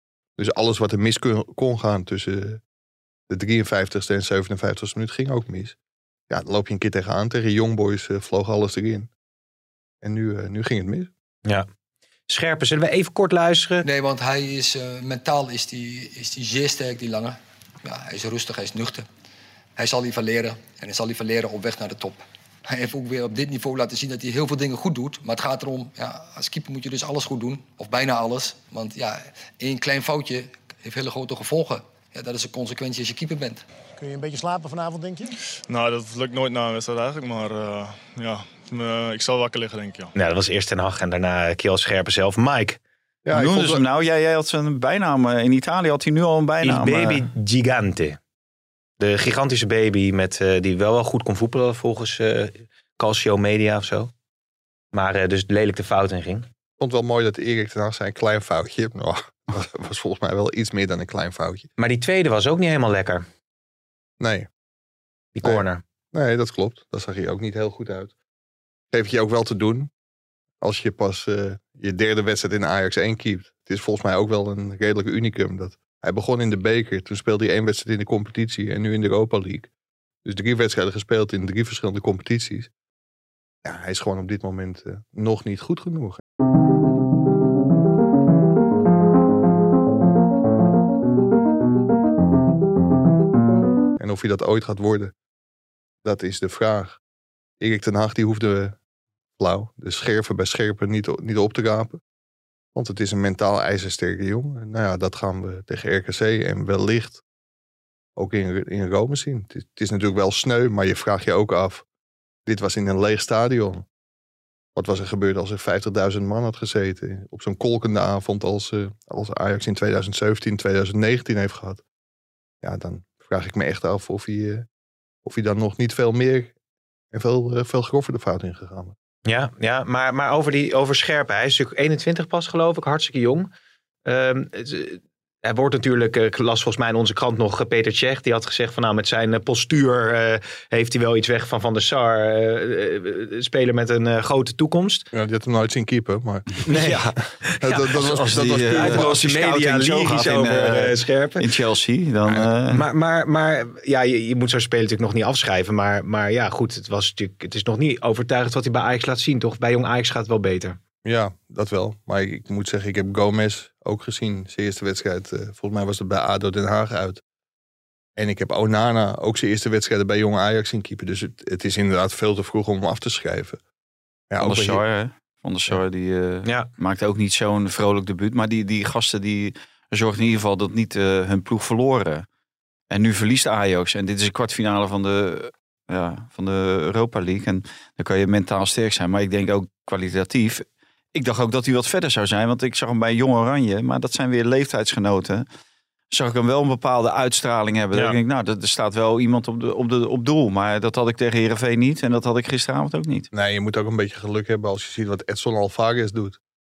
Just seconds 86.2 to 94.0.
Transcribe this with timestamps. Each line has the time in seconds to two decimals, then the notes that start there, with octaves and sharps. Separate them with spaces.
86.39 C3
86.54 D#3
86.68 G3
86.83 C3
86.97 C3
87.12 D#3
87.26 G3
87.41 C3
87.55 C#3
87.70 E3
87.84 G3
87.98 A#3
88.13 C#3
88.27 E3
88.42 G3
88.56 A#3
88.71 G#2
88.85 F3
89.00 G#3
89.14 C4
89.28 G#2
89.43 F3
89.57 G#3
89.72 C4
89.86 A2
90.01 F3
90.15 A#3
90.30 C#4
90.44 A2
90.59 F3
90.73 A#3
90.88 C#4
91.02 B2
91.17 G3
91.31 A#3
91.45 D#4
91.60 B2
91.75 G3
91.89 A#3
92.03 D#4
92.18 F2
92.32 C3
92.47 E3
92.61 G3
92.76 F2
92.90 C3
93.05 E3
93.19 G3
93.33 A#2
93.48 F#3
93.62 B3
93.77 D4